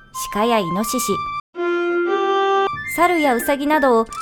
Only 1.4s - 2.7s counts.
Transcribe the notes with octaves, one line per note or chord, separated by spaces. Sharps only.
F4
G4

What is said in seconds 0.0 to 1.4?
鹿やイノシシ、